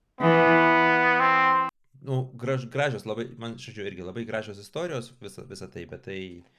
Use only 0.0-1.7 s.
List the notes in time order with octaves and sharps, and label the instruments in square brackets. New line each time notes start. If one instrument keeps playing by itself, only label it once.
[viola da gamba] E3 [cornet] B3
[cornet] C4